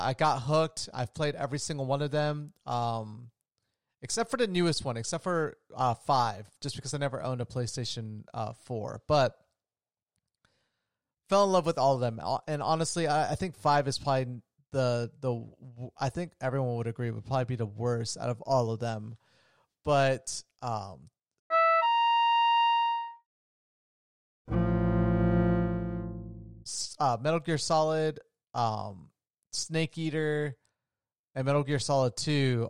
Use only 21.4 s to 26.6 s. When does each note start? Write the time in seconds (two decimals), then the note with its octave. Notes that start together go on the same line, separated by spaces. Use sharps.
21.51 E5
21.82 A#5
24.48 A1 F3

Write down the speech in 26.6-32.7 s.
uh, Metal Gear Solid, um, Snake Eater, and Metal Gear Solid Two